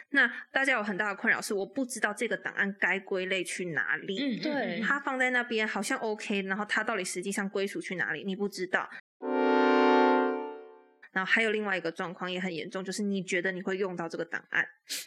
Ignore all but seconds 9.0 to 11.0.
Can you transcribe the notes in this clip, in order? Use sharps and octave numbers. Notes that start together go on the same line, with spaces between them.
C4 D4 F#4 A4 A#4 C5